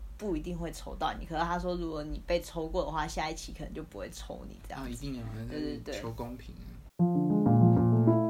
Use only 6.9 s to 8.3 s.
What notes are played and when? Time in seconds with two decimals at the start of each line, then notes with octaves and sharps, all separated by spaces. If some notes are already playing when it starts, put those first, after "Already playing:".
6.99 F3
7.15 D3
7.30 G#3
7.46 A#2
7.61 F3
7.76 A#2
7.92 A3
8.07 E4